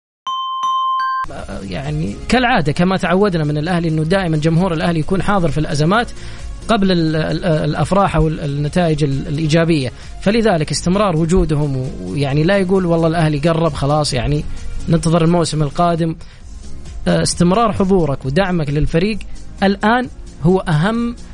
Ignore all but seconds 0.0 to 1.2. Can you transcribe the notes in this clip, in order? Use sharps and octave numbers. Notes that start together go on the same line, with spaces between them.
C6
C6
G6